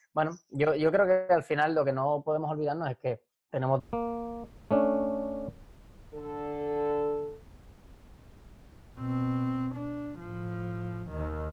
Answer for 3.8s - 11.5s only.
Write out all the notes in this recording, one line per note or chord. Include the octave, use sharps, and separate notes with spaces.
A#3
A3 C#4 D4
D3 A4
B2 C4
D4
A2 F3
D#2 D#3